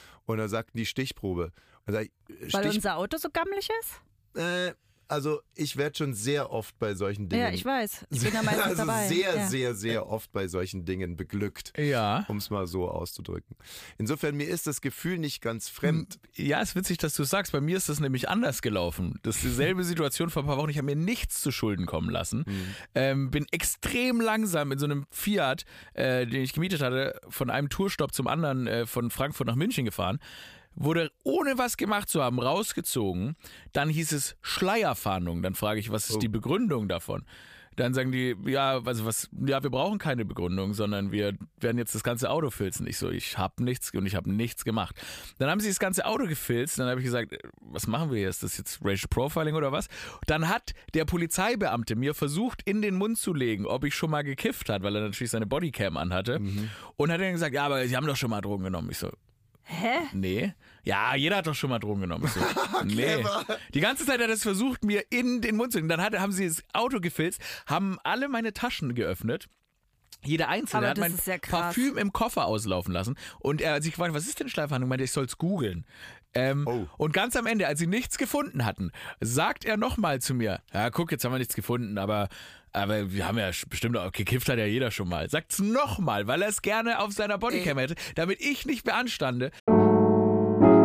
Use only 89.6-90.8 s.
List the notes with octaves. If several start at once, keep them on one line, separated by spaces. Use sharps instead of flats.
G#2 F#3 A3
A2 F#3 C#4 E4 G#4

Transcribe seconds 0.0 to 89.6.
Und dann sagten die Stichprobe. Ich, Weil Stich, unser Auto so gammelig ist? äh, also ich werde schon sehr oft bei solchen Dingen. Ja, ich weiß. Ich bin da meistens also dabei. sehr, ja. sehr, sehr oft bei solchen Dingen beglückt, Ja. um es mal so auszudrücken. Insofern, mir ist das Gefühl nicht ganz fremd. Ja, ist witzig, dass du sagst. Bei mir ist das nämlich anders gelaufen. Das ist dieselbe Situation vor ein paar Wochen. Ich habe mir nichts zu Schulden kommen lassen. Ähm, bin extrem langsam in so einem Fiat, äh, den ich gemietet hatte, von einem Tourstopp zum anderen äh, von Frankfurt nach München gefahren. Wurde ohne was gemacht zu haben rausgezogen. Dann hieß es Schleierfahndung. Dann frage ich, was ist die Begründung davon? Dann sagen die, ja, also was, ja, wir brauchen keine Begründung, sondern wir werden jetzt das ganze Auto filzen. Ich so, ich habe nichts und ich habe nichts gemacht. Dann haben sie das ganze Auto gefilzt, dann habe ich gesagt, was machen wir jetzt? Ist das jetzt Racial Profiling oder was? Dann hat der Polizeibeamte mir versucht, in den Mund zu legen, ob ich schon mal gekifft hat, weil er natürlich seine Bodycam anhatte. Und hat dann gesagt, ja, aber sie haben doch schon mal Drogen genommen. Ich so, Hä? Nee. Ja, jeder hat doch schon mal Drogen genommen. So, nee. Die ganze Zeit hat er es versucht, mir in den Mund zu legen. Dann hat, haben sie das Auto gefilzt, haben alle meine Taschen geöffnet. Jeder Einzelne hat das mein ja. Parfüm im Koffer auslaufen lassen. Und er hat sich gefragt, was ist denn Schleifhandlung? Meinte, ich soll's googeln. Ähm, Oh. Und ganz am Ende, als sie nichts gefunden hatten, sagt er nochmal zu mir, ja guck, jetzt haben wir nichts gefunden, aber, aber wir haben ja bestimmt auch, gekifft hat ja jeder schon mal. Sagt's nochmal, weil er es gerne auf seiner Bodycam hätte, damit ich nicht beanstande,